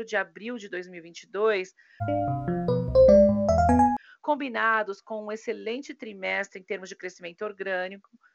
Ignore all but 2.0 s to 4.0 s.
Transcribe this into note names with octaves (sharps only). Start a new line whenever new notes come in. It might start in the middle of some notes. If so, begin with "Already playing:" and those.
Already playing: G#2 F5
D4
C3
F3
B2 B4
C2
C5
G#3 D5
G#2
E2 E5
F5
B3 G#5
G#5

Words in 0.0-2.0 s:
de abril de 2022,